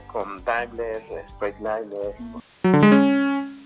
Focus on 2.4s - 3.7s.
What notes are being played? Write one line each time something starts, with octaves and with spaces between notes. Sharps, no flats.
F#3
D3
G#3
C#4